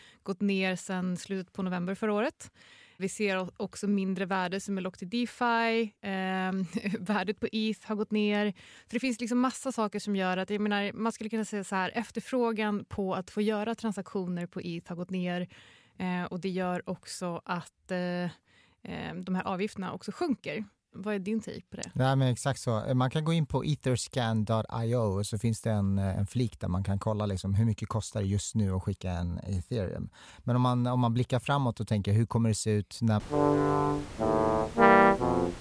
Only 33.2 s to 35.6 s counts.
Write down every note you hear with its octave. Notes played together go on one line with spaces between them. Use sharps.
G2 D3
D#2 A2
E3 G3 A#3
F2 B2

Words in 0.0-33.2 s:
gått ner sen slutet på november förra året. Vi ser också mindre värde som är lågt i DeFi. Eh, värdet på ETH har gått ner. Så det finns liksom massa saker som gör att, jag menar, man skulle kunna säga så här, efterfrågan på att få göra transaktioner på ETH har gått ner. Eh, och det gör också att eh, eh de här avgifterna också sjunker. Vad är din take på det? Nej, men exakt så. Man kan gå in på etherscan.io och så finns det en, eh, en flik där man kan kolla liksom hur mycket kostar det just nu att skicka en ethereum. Men om man, om man blickar framåt och tänker hur kommer det se ut när